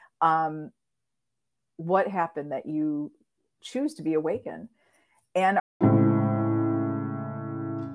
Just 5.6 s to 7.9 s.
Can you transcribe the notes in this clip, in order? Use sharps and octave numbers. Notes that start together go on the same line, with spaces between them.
A2 C#3 G#3 C4 E4